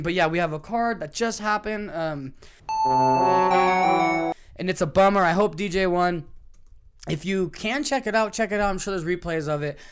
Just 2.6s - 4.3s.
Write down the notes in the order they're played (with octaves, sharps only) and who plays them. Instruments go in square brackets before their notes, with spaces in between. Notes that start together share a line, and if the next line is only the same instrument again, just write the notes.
[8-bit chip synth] A5
[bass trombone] C3
F#3
[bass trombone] F#3 [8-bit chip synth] G5
[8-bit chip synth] F#5
[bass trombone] E3 [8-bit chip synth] G5
[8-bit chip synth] F#5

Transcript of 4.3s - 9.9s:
and it's a bummer. I hope DJ won. If you can check it out, check it out. I'm sure there's replays of it.